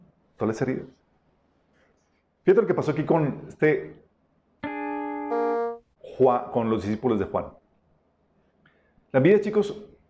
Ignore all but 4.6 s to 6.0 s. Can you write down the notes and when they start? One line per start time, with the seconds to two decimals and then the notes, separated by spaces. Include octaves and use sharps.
4.64 D4 G#4
5.31 A#3